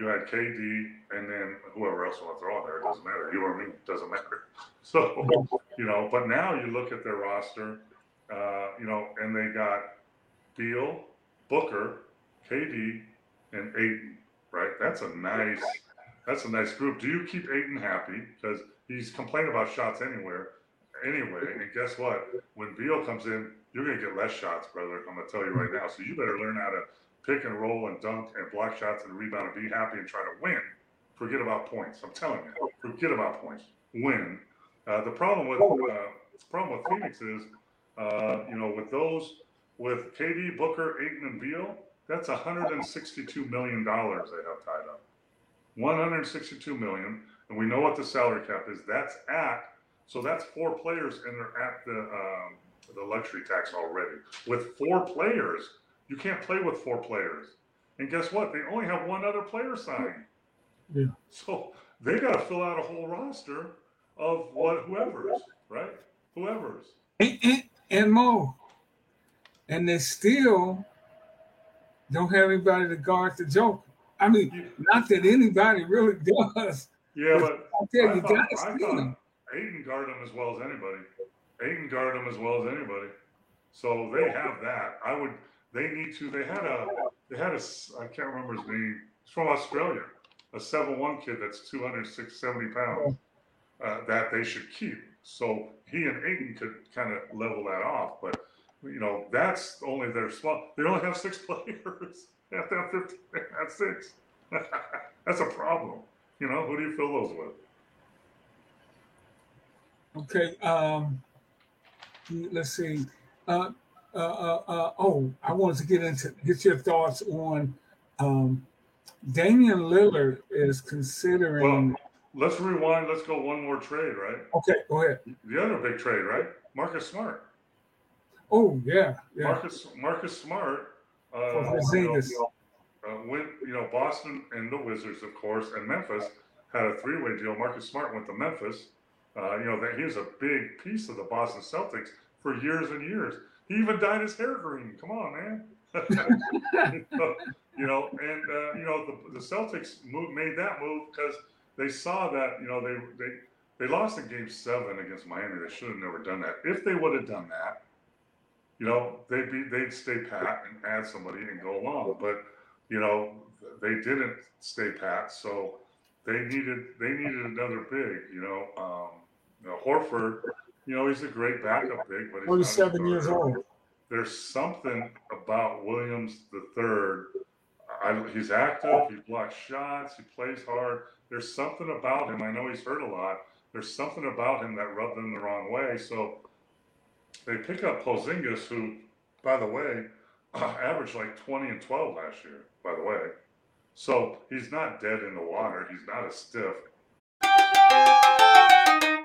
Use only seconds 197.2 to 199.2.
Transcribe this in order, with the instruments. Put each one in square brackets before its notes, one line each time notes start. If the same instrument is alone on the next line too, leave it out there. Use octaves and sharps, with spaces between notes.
[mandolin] G4 [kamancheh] G5
[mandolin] G4
G4
[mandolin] C4 [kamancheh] G#5
[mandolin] G4
C4
[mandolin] A4 [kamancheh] G5
[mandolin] F#4
F#4
D#4
D#4